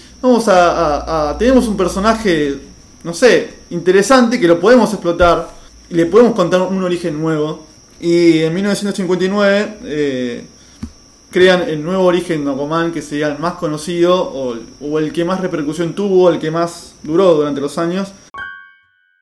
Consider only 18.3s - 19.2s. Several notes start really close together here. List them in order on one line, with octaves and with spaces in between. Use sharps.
C#6 G6 F#6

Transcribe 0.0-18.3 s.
Vamos a, Tenemos un personaje, no sé, interesante que lo podemos explotar y le podemos contar un origen nuevo. Y en 1959 eh, crean el nuevo origen de que sería el más conocido o, el- o el que más repercusión tuvo, el que más duró durante los años.